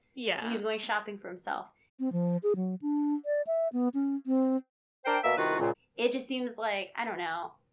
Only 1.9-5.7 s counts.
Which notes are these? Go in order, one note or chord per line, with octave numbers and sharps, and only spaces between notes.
C4
F3
G#4
F#3
D4
D5
E5
B3
C#4
C4
D4 A#4 C5 G5
B2 A#3 E5
C2 D#3 F4 F#4 B4
C#2 A#2